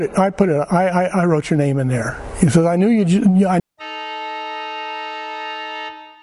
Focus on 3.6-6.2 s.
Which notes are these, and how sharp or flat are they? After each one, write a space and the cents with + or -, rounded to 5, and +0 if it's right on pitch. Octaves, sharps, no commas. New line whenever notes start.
D#4 +0 A4 -10 A#5 +0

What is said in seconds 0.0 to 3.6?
it. I put it. I, I, I wrote your name in there." He says, "I knew you. I